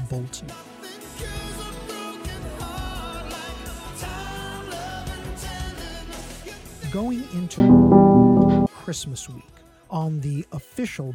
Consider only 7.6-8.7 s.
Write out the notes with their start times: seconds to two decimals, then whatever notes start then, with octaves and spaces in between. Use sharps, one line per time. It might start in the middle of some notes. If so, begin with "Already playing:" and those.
Already playing: B2 G3
7.69 E2
7.92 E2 G3
8.14 B2
8.37 E2 G3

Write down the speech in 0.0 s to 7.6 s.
Bolton. Going into